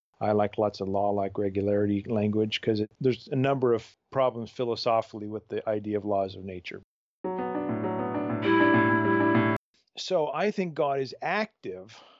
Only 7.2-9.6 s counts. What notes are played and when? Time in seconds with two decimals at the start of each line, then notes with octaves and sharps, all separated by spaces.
7.24 F#3
7.38 B3
7.55 D4
7.69 A2
7.84 F#3
7.99 B3
8.14 D4
8.29 A2
8.44 G3 E4
8.60 D4
8.74 A2
8.89 A2
9.04 G3
9.20 D4
9.35 A2